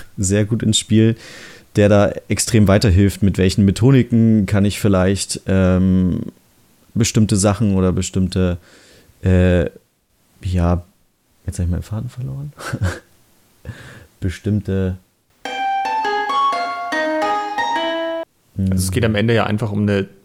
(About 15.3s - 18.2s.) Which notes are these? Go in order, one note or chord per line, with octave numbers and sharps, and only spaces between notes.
G5
A5
G#4
C#6
F5
D#4
G#4
A#5
E4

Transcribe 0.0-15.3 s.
sehr gut ins Spiel der da extrem weiterhilft. Mit welchen Methodiken kann ich vielleicht ähm, bestimmte Sachen oder bestimmte, äh, ja, jetzt habe ich meinen Faden verloren. bestimmte.